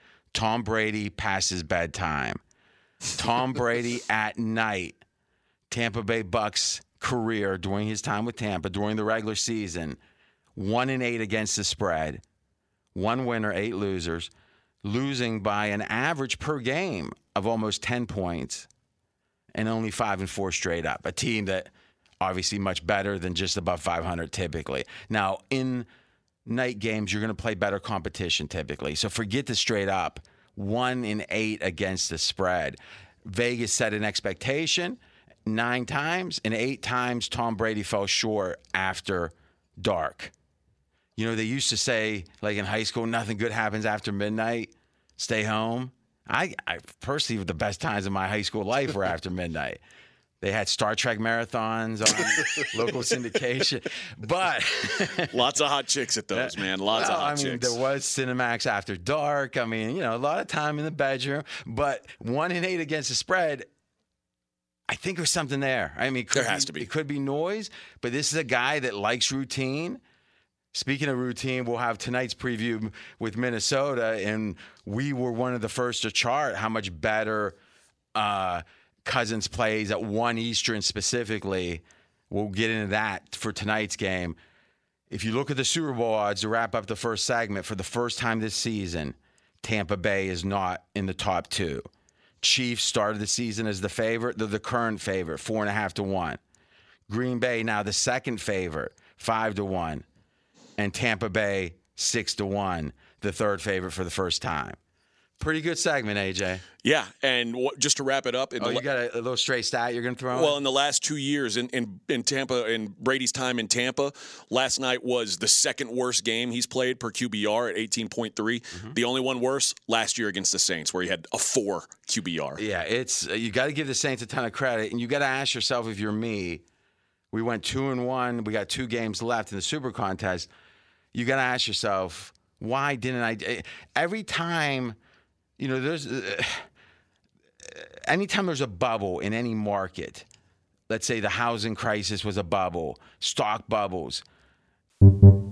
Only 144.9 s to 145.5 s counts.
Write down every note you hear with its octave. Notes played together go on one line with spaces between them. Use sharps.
G2
G2